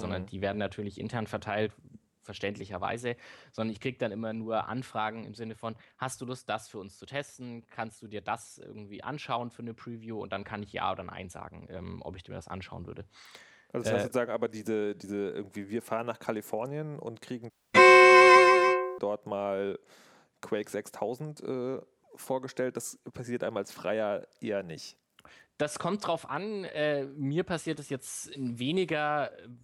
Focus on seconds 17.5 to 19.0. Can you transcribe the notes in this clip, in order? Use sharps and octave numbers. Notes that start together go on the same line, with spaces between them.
F#4 C5